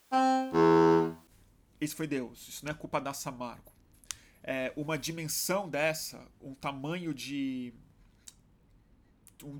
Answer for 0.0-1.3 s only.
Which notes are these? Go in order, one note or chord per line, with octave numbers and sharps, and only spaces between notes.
C4
E2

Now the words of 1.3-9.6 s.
Isso foi Deus, isso não é culpa da Samarco. é, uma dimensão dessa, um tamanho de um